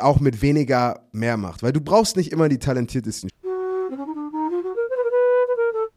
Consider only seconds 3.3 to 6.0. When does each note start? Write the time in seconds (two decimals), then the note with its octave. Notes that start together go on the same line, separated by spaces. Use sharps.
3.44 F#4
3.90 C4
3.96 C#4
4.06 D#4
4.14 D4
4.31 D#4
4.50 F4
4.63 F#4
4.75 A#4
4.89 C5
4.96 B4
5.03 A#4
5.10 B4
5.47 B4
5.56 A#4
5.72 A4